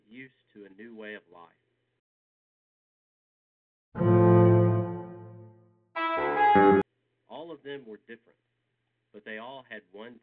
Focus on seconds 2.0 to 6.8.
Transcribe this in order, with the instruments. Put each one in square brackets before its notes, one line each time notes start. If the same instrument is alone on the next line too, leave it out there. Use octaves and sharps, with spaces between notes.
[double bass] A2 F3
[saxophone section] E4
D2
G#4
[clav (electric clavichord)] G2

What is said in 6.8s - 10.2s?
All of them were different, but they all had one